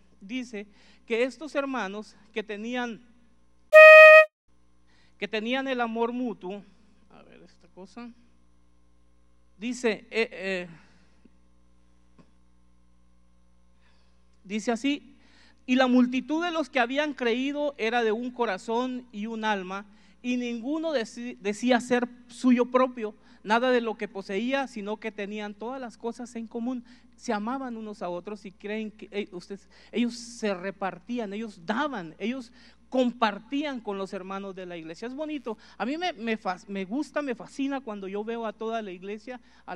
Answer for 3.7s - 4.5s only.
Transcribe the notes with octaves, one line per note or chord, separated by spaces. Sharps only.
D#5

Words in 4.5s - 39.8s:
que tenían el amor mutuo, a ver esta cosa, dice, eh, eh, dice así, y la multitud de los que habían creído era de un corazón y un alma, y ninguno decía ser suyo propio, nada de lo que poseía, sino que tenían todas las cosas en común. Se amaban unos a otros y creen que eh, ustedes, ellos se repartían, ellos daban, ellos compartían con los hermanos de la iglesia. Es bonito. A mí me, me, gusta, me fascina cuando yo veo a toda la iglesia a